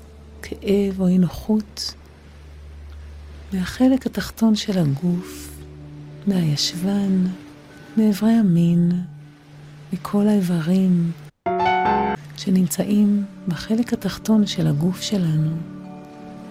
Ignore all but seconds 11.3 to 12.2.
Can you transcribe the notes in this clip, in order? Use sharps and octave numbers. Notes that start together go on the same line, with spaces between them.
F#3 F5
A5
F#5
C#2 A5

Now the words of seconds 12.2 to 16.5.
שנמצאים בחלק התחתון של הגוף שלנו.